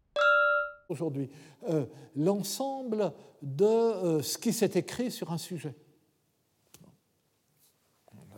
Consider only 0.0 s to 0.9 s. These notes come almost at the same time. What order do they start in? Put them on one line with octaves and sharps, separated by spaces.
D5 E6 F6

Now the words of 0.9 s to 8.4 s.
aujourd'hui, l'ensemble de ce qui s'est écrit sur un sujet.